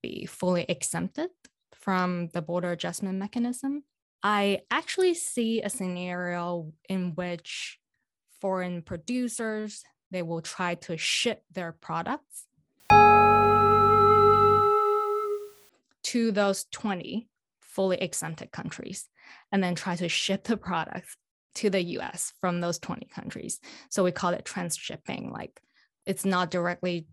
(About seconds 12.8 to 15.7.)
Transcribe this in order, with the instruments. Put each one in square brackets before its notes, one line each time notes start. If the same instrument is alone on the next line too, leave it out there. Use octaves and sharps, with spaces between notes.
[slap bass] G1 A#3 [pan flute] G#4 [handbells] G#5 [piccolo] E6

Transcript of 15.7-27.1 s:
to those 20 fully exempted countries and then try to ship the products to the US from those 20 countries. So we call it transshipping like it's not directly